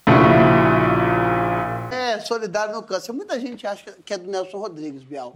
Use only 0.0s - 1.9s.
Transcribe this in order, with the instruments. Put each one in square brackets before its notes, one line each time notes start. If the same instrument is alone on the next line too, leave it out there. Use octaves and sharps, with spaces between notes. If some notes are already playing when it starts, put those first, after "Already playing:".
[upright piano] A#1 A#2 C#3 E4 F#4 C#6